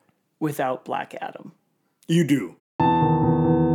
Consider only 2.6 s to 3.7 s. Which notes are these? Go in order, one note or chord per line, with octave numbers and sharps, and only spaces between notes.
E2 A5
D#3
E2
E2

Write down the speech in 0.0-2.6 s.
without Black Adam. You do.